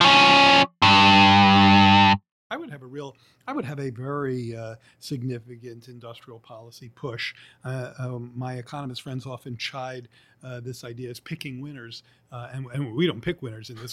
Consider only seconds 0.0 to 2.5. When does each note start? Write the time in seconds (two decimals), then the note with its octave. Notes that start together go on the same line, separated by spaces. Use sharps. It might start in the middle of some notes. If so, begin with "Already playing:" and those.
0.01 F3 C#4
0.82 G2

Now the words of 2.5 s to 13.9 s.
a, I would have a real, I would have a very uh, significant industrial policy push. Um, my economist friends often chide uh, this idea as picking winners, uh, and, and, we don't pick winners in this